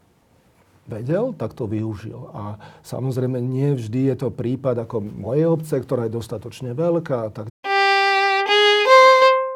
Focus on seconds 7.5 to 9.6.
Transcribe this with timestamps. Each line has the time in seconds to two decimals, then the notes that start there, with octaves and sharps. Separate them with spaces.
7.67 G4
8.48 G#4
8.87 C5